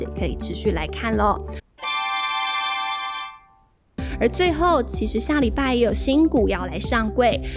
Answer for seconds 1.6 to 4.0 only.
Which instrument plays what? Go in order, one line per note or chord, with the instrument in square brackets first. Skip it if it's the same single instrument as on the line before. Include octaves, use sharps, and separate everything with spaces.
[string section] G5 A5 C6 D6 G6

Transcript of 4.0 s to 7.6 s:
而最后，其实下礼拜也有新股要来台上柜，